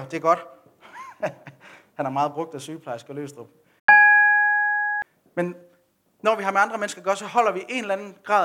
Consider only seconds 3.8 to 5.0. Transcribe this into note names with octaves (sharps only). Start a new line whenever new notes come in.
G#5 G#6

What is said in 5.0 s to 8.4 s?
Men når vi har med andre mennesker at gøre, så holder vi en eller anden grad